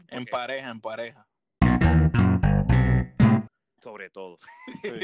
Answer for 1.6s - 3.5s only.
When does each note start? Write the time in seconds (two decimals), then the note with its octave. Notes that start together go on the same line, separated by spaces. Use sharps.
1.61 B1 A#2
1.81 D#2 D#3 E3
2.14 F#2 A#2
2.43 G1
2.69 B1 C3
3.20 A2 C3 G#3